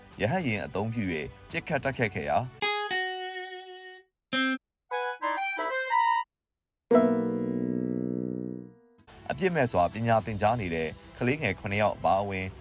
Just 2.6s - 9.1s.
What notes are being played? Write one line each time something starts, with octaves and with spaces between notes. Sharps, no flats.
G#4
F#4
C4
B4 F#5 G#5
D#4 E4 D5 C6
G5
C2 D#4 E4 E5 B5
C5
A#5 B5
B1 A#3 B3 E5